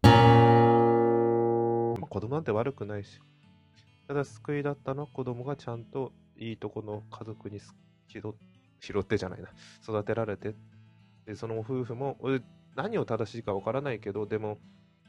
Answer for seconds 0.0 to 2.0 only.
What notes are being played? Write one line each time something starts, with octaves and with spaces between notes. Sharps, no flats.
A#2 C#4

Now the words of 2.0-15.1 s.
まあ、子供なんて悪くないし。ただ救いだったのは子供がちゃんといいとこの家族に拾ってじゃないな。育てられて。で、その夫婦も、何を正しいかわからないけど、でも、